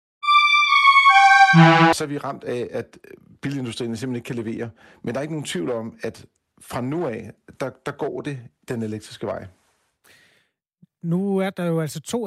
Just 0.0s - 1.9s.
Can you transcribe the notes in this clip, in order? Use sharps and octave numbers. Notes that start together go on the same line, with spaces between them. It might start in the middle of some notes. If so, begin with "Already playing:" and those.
D6
C#6
G5
E3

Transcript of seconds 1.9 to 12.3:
så er vi ramt af, at bilindustrien simpelthen ikke kan levere. Men der er ikke nogen tvivl om, at fra nu af, der, der går det den elektriske vej. Nu er der jo altså to